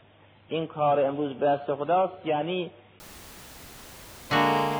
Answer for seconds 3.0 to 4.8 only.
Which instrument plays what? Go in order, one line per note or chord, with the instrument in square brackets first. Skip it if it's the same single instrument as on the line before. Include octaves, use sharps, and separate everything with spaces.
[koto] D3 F#4 [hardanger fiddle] G#3 A#3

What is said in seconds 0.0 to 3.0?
این کار امروز به دست خداست یعنی